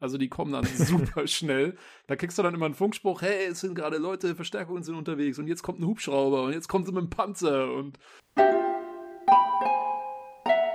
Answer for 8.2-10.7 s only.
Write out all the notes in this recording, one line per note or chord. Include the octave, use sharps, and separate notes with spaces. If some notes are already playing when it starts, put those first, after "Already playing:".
D4 F#4 G4 E5
F4
G5 B5
C5 G#5
E5 F#5 A#5